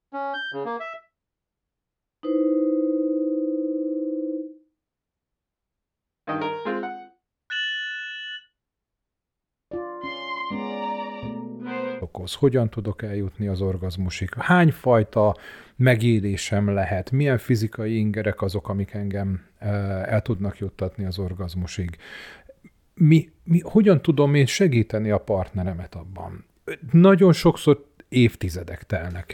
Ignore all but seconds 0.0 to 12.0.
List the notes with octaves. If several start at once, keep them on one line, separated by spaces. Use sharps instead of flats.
C#4
G6
C#3
A#3
E5
D#4 E4 B4 C5
G2 D#3 D#5 G5
A#4
G#3 C4 F4
F#5
F#6 A6 E7 F#7
F4 D5
C#4 C6
G#3 B3 C#4 D5 A#5
B2 A3
B3 A#4 C5